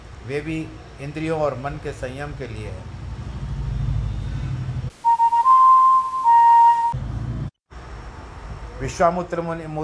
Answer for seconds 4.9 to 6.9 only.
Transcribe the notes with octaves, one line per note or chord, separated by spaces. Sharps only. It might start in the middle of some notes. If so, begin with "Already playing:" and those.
A#5
A#5
A#5
C6
A#5